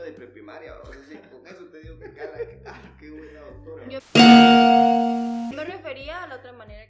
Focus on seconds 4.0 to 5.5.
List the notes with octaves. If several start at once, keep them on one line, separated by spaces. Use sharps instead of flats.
A#3 F5 F#5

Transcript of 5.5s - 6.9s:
me refería a la otra manera